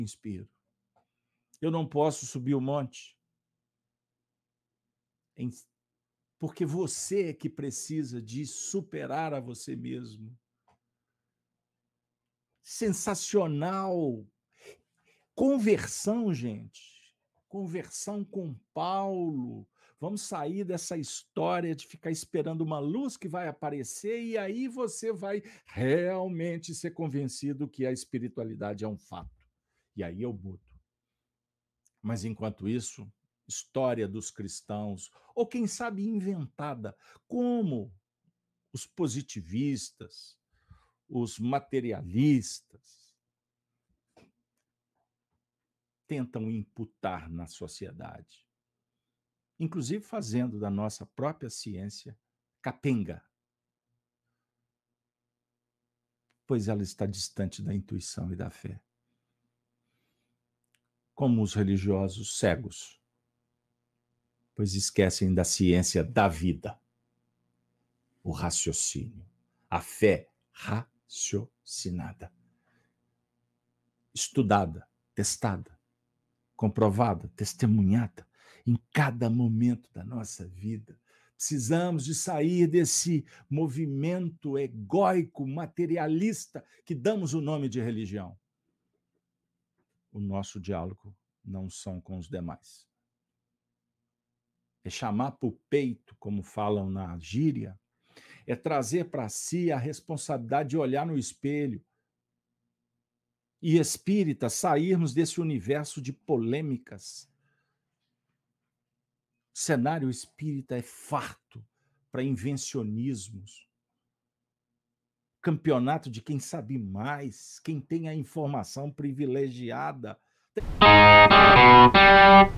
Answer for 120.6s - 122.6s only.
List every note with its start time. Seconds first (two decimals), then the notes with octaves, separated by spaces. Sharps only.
120.82 G#3 D#4
121.31 G3 G#3
121.56 B2
121.95 G3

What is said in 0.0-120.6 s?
inspiro. Eu não posso subir o monte, porque você é que precisa de superar a você mesmo sensacional. Conversão, gente. Conversão com Paulo. Vamos sair dessa história de ficar esperando uma luz que vai aparecer e aí você vai realmente ser convencido que a espiritualidade é um fato. E aí eu mudo. Mas enquanto isso, história dos cristãos, ou quem sabe inventada, como os positivistas, os materialistas tentam imputar na sociedade, inclusive fazendo da nossa própria ciência capenga, pois ela está distante da intuição e da fé. Como os religiosos cegos, pois esquecem da ciência da vida, o raciocínio, a fé raciocinada, estudada, testada, comprovada, testemunhada em cada momento da nossa vida. Precisamos de sair desse movimento egóico, materialista, que damos o nome de religião. O nosso diálogo não são com os demais. É chamar para o peito, como falam na gíria, é trazer para si a responsabilidade de olhar no espelho e espírita sairmos desse universo de polêmicas. O cenário espírita é farto para invencionismos. Campeonato de quem sabe mais, quem tem a informação privilegiada. Tá